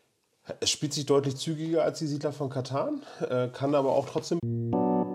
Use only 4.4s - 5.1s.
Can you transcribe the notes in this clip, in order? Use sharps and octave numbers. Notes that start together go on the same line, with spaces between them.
A#2
F#3 B3 D4